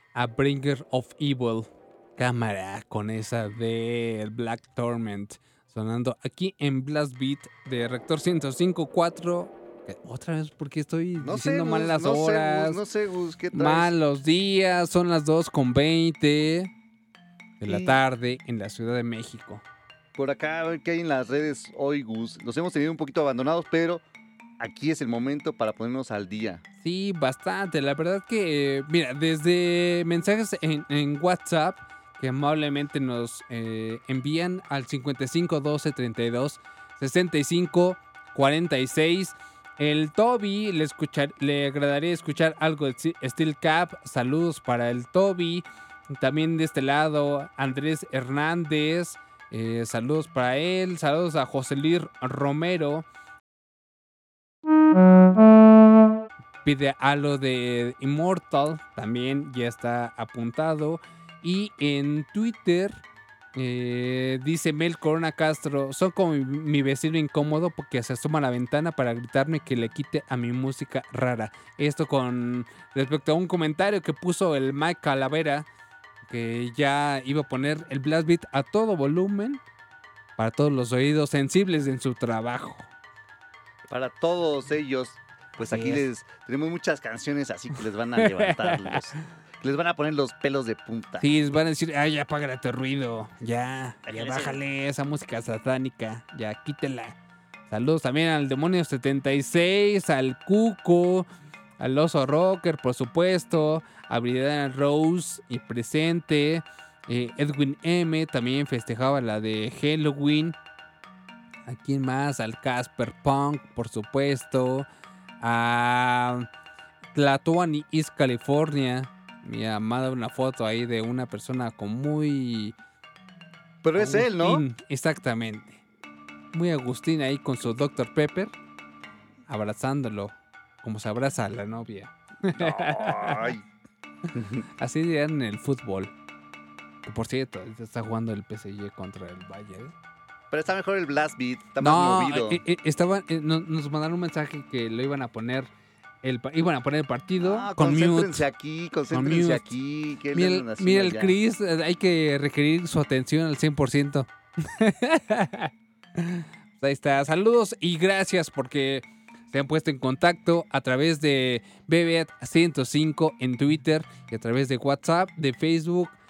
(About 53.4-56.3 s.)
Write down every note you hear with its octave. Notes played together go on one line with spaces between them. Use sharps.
D#4
F#3
A3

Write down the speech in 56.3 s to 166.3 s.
pide algo de Immortal, también ya está apuntado. Y en Twitter eh, dice Mel Corona Castro, son como mi, mi vecino incómodo porque se asoma a la ventana para gritarme que le quite a mi música rara. Esto con respecto a un comentario que puso el Mike Calavera, que ya iba a poner el Blast Beat a todo volumen para todos los oídos sensibles en su trabajo. Para todos ellos, pues aquí es. les tenemos muchas canciones así que les van a levantar los, que les van a poner los pelos de punta. Sí, les van a decir, ay, ya apágale tu ruido. Ya, bájale esa música satánica. Ya, quítela. Saludos también al Demonio 76, al Cuco, al Oso Rocker, por supuesto, a Brianna Rose y presente. eh, Edwin M también festejaba la de Halloween. ¿A quién más? Al Casper Punk, por supuesto. A Tlatoani East California. Mi amada, una foto ahí de una persona con muy. Pero es él, ¿no? Exactamente. Muy Agustín ahí con su Dr. Pepper. Abrazándolo. Como se abraza a la novia. Ay. Así dirán en el fútbol. Que por cierto, está jugando el PSG contra el Bayern. Pero está mejor el Blast Beat, está no, más movido. eh, eh, estaban, eh, no- nos mandaron un mensaje que lo iban a poner. El, iban a poner el partido Ah, con mute. concéntrense aquí, concéntrense mute. aquí. ¿qué le Mira, el- mira? Chris, hay que requerir su atención al 100%. Pues ahí está. Saludos y gracias porque se han puesto en contacto a través de BBAT105 en Twitter y a través de WhatsApp, de Facebook.